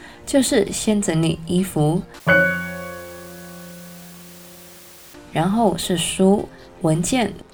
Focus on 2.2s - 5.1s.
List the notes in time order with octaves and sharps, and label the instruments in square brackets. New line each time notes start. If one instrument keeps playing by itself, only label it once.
[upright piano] F2 C#5 F#6 C#7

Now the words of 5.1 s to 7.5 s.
然后是书、文件、